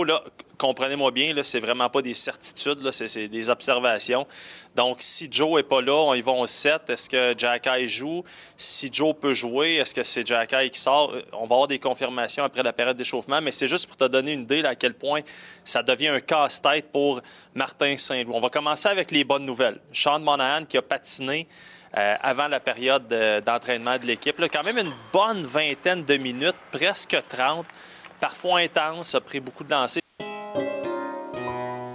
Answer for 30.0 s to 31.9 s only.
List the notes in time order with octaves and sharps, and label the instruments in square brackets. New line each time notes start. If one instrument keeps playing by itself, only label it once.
[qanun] G#3 E5
[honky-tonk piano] C#4 G4 D5 [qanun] C5 E5
[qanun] D#4 F4
B2 D#5
[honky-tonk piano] B5